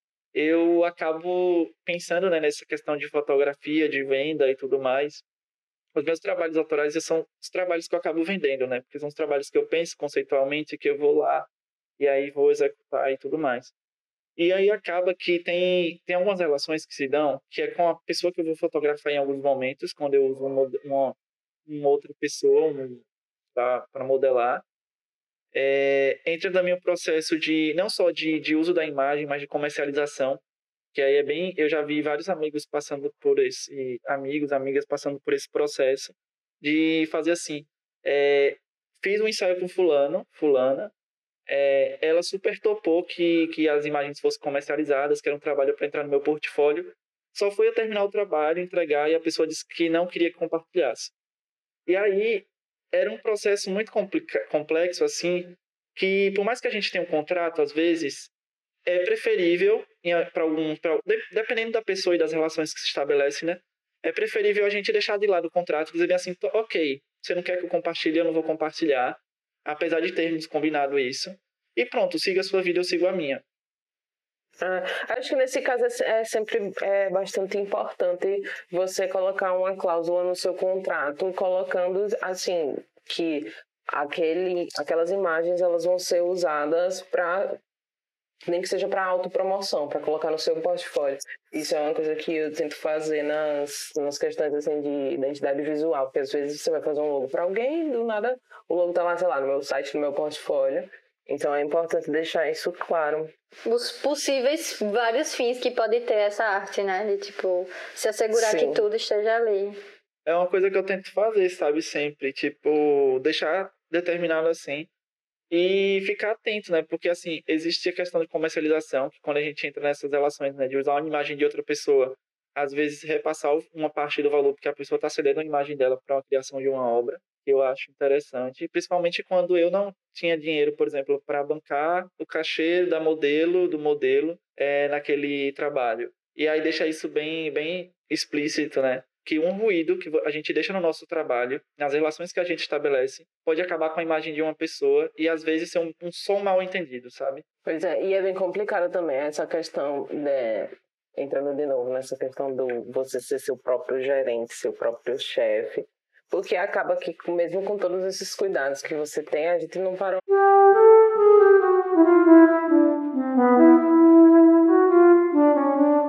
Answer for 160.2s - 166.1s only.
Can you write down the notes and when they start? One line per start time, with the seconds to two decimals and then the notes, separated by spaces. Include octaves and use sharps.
160.29 G4
160.73 A4
161.17 G#4
161.39 G4
161.60 F#4
161.82 F#4
161.95 E4
162.04 F4
162.26 E4
162.49 E4
162.69 D4
163.13 C4
163.36 B3
163.58 E4
163.80 E4
164.67 F#4
164.89 F4
165.32 D4
165.55 C#4
165.76 D4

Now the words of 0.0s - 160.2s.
eu acabo pensando né, nessa questão de fotografia, de venda e tudo mais. Os meus trabalhos autorais são os trabalhos que eu acabo vendendo, né? Porque são os trabalhos que eu penso conceitualmente, que eu vou lá e aí vou executar e tudo mais. E aí acaba que tem, tem algumas relações que se dão, que é com a pessoa que eu vou fotografar em alguns momentos, quando eu uso uma, uma, uma outra pessoa um, para modelar. É, entra também o processo de não só de, de uso da imagem, mas de comercialização, que aí é bem, eu já vi vários amigos passando por esse, amigos, amigas passando por esse processo de fazer assim, é, fiz um ensaio com fulano, fulana, é, ela super topou que, que as imagens fossem comercializadas, que era um trabalho para entrar no meu portfólio, só foi eu terminar o trabalho, entregar e a pessoa disse que não queria que compartilhasse. E aí era um processo muito complexo, assim, que por mais que a gente tenha um contrato, às vezes, é preferível, para algum, pra, dependendo da pessoa e das relações que se estabelecem, né? É preferível a gente deixar de lado o contrato e dizer assim, ok, você não quer que eu compartilhe, eu não vou compartilhar, apesar de termos combinado isso. E pronto, siga a sua vida, eu sigo a minha. Ah, acho que nesse caso é, é sempre é bastante importante você colocar uma cláusula no seu contrato, colocando assim que aquele, aquelas imagens elas vão ser usadas para nem que seja para autopromoção, para colocar no seu portfólio. Isso é uma coisa que eu tento fazer nas, nas questões assim, de identidade visual, porque às vezes você vai fazer um logo para alguém e do nada o logo tá lá, sei lá, no meu site, no meu portfólio. Então é importante deixar isso claro. Os possíveis vários fins que pode ter essa arte, né? De tipo, se assegurar Sim. que tudo esteja ali. É uma coisa que eu tento fazer, sabe? Sempre. Tipo, deixar determinado assim. E ficar atento, né? Porque, assim, existe a questão de comercialização, que quando a gente entra nessas relações, né? De usar uma imagem de outra pessoa, às vezes repassar uma parte do valor, porque a pessoa está cedendo a imagem dela para a criação de uma obra que eu acho interessante, principalmente quando eu não tinha dinheiro, por exemplo, para bancar o cachê da modelo, do modelo, é, naquele trabalho. E aí deixa isso bem, bem explícito, né? Que um ruído que a gente deixa no nosso trabalho, nas relações que a gente estabelece, pode acabar com a imagem de uma pessoa e às vezes ser um, um som mal entendido, sabe? Pois é, e é bem complicado também essa questão, né, entrando de novo nessa questão do você ser seu próprio gerente, seu próprio chefe, porque acaba que mesmo com todos esses cuidados que você tem, a gente não parou